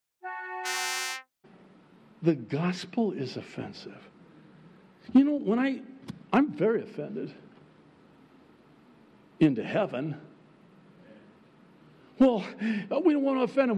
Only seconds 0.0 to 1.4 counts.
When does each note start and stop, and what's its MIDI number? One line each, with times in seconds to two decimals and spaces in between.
0.21 1.09 66
0.21 1.09 81
0.65 1.18 60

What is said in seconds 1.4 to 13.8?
The gospel is offensive. You know, when I, I'm very offended into heaven. Well, we don't want to offend them.